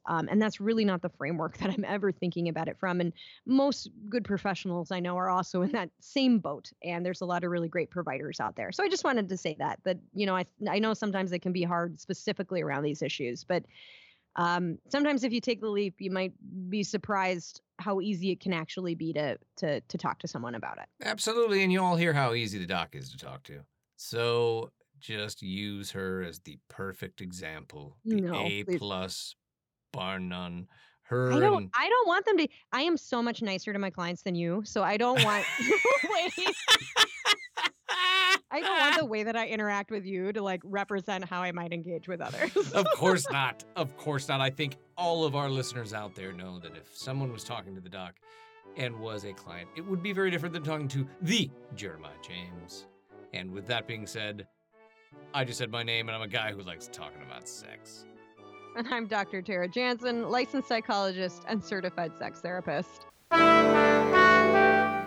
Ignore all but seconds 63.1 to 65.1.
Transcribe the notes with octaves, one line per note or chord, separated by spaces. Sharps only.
G2 D3 A3 E4
D4
G2 E3 A3 F#4
G4